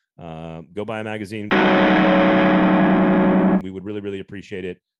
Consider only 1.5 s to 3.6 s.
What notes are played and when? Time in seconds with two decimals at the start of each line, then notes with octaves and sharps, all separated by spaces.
1.52 F#3 G3 A3 C#4 D#4 F#4